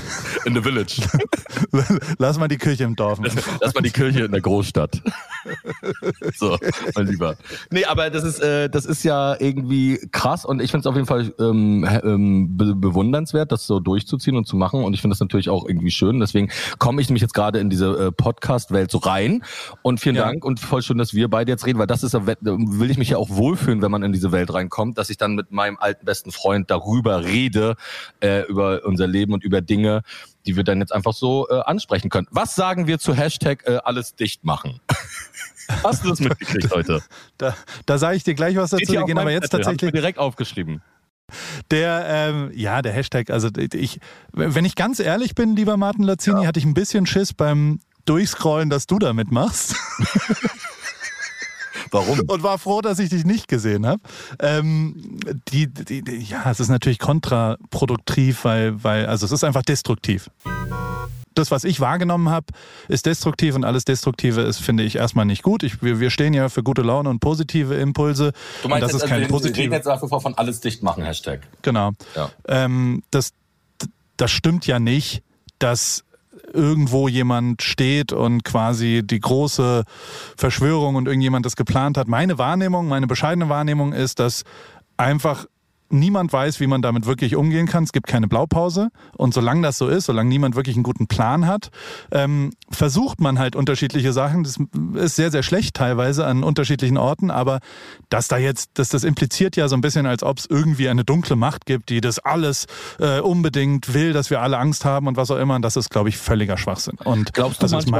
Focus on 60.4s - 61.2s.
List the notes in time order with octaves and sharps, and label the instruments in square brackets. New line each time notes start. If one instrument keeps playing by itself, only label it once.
[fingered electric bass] F#1 [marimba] B2 G6 [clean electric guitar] D3 F3 F#3 [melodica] B5 D#6
[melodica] F#4 A#4 B4